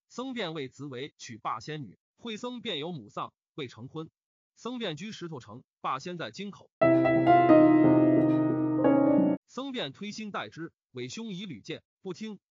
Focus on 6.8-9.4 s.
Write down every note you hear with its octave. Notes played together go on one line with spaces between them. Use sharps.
C3 E4 E5
E4 E5
C3
F4 F5
E3 D#4 D#5
C3
D#3
D#3
C5
B3 C#4 C#5
D4 D5
F#3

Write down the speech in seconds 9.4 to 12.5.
僧辩推心待之，伪兄以屡见，不听。